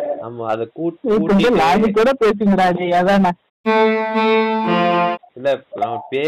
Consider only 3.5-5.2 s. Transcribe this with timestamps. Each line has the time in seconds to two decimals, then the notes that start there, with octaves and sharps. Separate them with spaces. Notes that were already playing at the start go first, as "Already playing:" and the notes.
3.66 A3
4.15 A3
4.65 F3